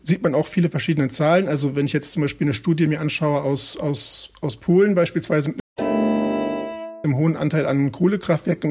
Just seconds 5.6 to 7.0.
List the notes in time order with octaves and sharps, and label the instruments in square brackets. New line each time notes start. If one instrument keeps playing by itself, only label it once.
[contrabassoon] G1 [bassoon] D#2 [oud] A3 [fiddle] E4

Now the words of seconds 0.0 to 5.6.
sieht man auch viele verschiedene Zahlen. Also wenn ich jetzt zum Beispiel eine Studie mir anschaue aus, aus, aus Polen beispielsweise mit